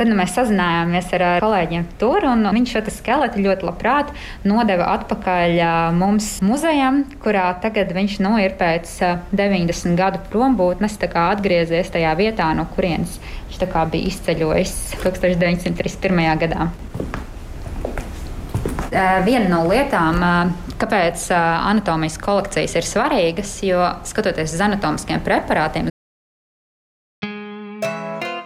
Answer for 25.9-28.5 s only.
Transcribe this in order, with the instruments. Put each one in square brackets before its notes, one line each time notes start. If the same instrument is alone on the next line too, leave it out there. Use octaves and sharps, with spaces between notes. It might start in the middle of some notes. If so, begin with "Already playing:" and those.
[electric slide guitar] G#3
[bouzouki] E3 C#4 E5
[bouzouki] B3 C5 [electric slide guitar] F4